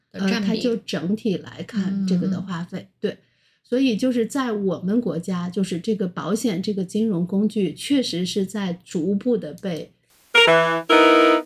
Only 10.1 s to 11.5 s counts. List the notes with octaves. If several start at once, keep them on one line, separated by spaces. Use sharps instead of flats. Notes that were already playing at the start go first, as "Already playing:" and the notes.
A#4
E3
B3 D#4 E4 A#4